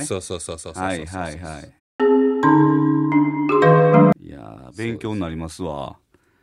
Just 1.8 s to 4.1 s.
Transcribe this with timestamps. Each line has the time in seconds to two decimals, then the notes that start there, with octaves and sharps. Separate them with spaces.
2.00 C4 G#4
2.43 D3 C#4 D#4 C6
3.12 D4
3.49 F#4 G#4 C6
3.62 D#3 B4 D#5 F5 C#6
3.92 D#3 F#3 G#3 A3 D4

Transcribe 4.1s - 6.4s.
いやー勉強になりますわ。